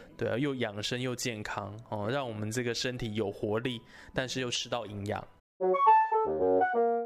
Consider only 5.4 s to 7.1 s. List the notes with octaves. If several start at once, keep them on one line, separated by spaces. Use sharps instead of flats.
F#3
C#6
A5
A4
D#2
F#2
F#5
A#3